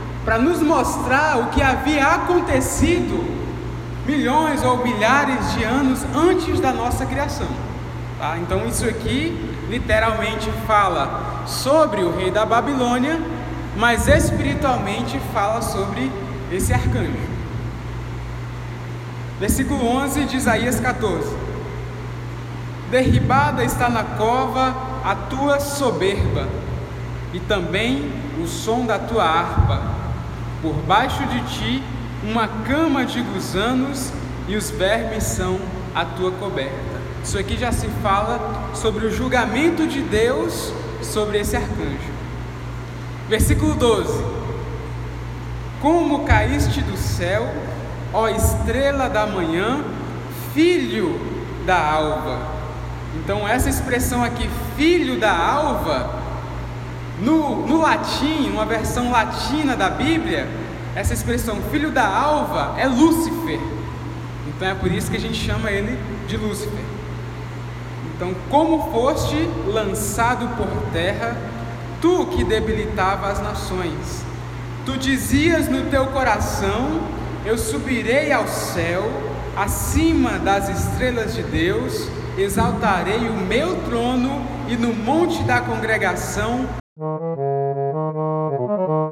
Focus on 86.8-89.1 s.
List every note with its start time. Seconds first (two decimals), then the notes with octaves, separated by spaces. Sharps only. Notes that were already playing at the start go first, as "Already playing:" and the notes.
86.99 D#3
87.18 E3
87.36 C#3
87.73 C#3
87.92 D#3
88.12 D#3
88.49 C#3
88.58 B2
88.67 G#3
88.77 F#3
88.87 D#3